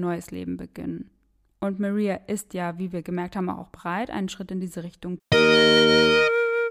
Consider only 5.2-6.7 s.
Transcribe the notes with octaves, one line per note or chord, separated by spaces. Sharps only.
D#2 A#4 D#5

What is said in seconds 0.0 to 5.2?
neues Leben beginnen. Und Maria ist ja, wie wir gemerkt haben, auch bereit, einen Schritt in diese Richtung